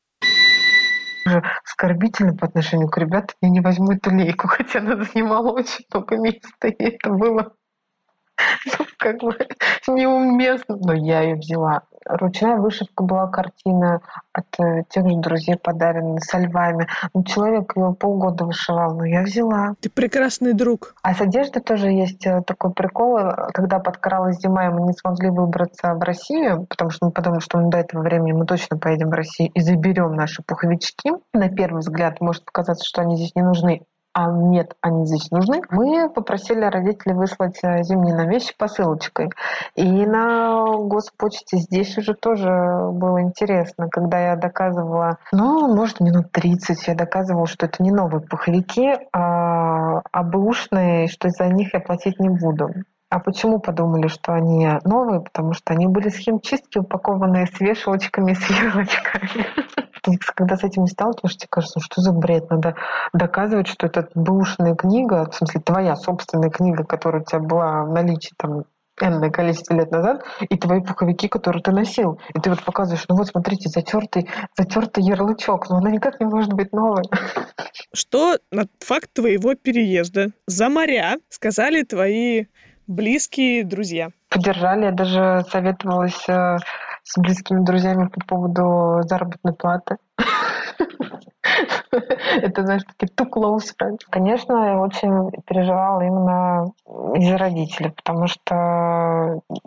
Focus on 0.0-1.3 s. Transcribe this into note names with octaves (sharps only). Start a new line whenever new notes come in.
B6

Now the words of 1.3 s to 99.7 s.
же оскорбительно по отношению к ребятам, я не возьму эту лейку, хотя она занимала очень много места, и это было ну, как бы неуместно, но я ее взяла. Ручная вышивка была картина от э, тех же друзей, подаренная со львами. Ну, человек ее полгода вышивал, но я взяла. Ты прекрасный друг. А с одеждой тоже есть э, такой прикол. Когда подкралась зима, и мы не смогли выбраться в Россию, потому что мы подумали, что ну, до этого времени мы точно поедем в Россию и заберем наши пуховички. На первый взгляд может показаться, что они здесь не нужны а нет, они здесь нужны, мы попросили родителей выслать э, зимние на вещи посылочкой. И на госпочте здесь уже тоже было интересно, когда я доказывала, ну, может, минут 30 я доказывала, что это не новые пухляки, а, а бэушные, что за них я платить не буду. А почему подумали, что они новые? Потому что они были с химчистки упакованные с вешалочками, с елочками. когда с этим не сталкиваешься, тебе кажется, ну что за бред? Надо доказывать, что это бэушная книга, в смысле твоя собственная книга, которая у тебя была в наличии там энное количество лет назад, и твои пуховики, которые ты носил. И ты вот показываешь, ну вот смотрите, затертый, затертый ярлычок, но она никак не может быть новой. Что на факт твоего переезда за моря сказали твои близкие друзья? Поддержали, я даже советовалась э, с близкими друзьями по поводу заработной платы. Это, знаешь, такие too close friends. Конечно, я очень переживала именно из-за родителей, потому что